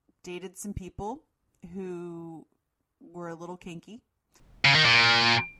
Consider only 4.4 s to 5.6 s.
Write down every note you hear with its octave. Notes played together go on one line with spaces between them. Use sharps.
C#3
D#3
A#2